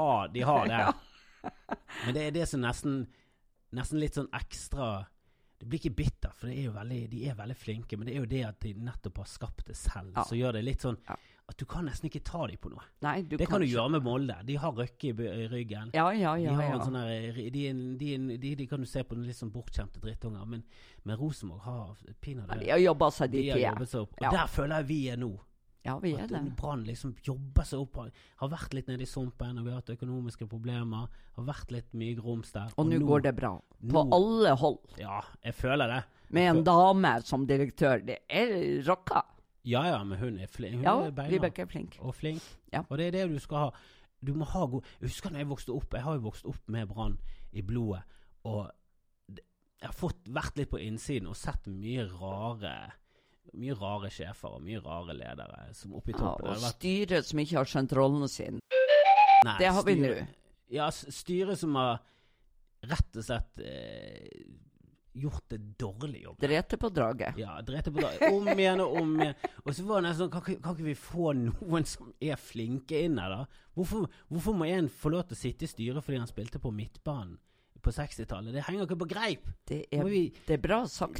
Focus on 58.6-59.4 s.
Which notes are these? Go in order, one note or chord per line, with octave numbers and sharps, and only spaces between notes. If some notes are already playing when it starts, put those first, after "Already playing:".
C5
D5
G5
G#5
G5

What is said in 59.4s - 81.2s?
Nei, det har vi nå. Ja, styret som har rett og slett eh, gjort det dårlig jobb. Drete på draget. Ja, drete på draget. Om igjen og om igjen. Og så var det nesten sånn, kan, kan ikke vi få noen som er flinke inn her, da? Hvorfor, hvorfor må en få lov til å sitte i styret fordi han spilte på midtbanen på 60-tallet? Det henger ikke på greip. Det er, det er bra sagt.